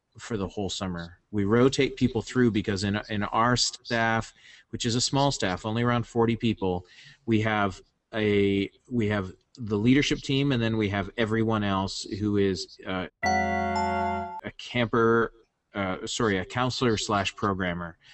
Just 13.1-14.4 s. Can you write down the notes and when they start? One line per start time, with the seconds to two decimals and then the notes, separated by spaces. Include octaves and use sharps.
13.23 F2 F#3 G#3 F5 F#5 B6
13.76 A5